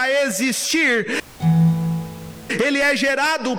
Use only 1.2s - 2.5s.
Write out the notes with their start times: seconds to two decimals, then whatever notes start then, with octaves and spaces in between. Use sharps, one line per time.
1.40 G2 E3 A3 F#5